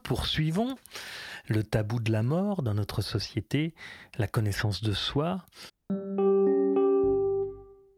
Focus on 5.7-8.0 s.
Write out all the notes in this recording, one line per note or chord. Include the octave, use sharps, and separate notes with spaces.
G3
G4
C#4
G4
G1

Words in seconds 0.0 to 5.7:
Poursuivons le tabou de la mort dans notre société, la connaissance de soi,